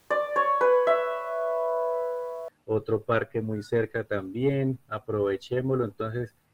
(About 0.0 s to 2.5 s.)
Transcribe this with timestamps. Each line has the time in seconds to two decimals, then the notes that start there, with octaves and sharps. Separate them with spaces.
0.10 D5
0.36 C#5
0.61 B4
0.87 E5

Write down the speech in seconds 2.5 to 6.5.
otro parque muy cerca también, aprovechémoslo. Entonces,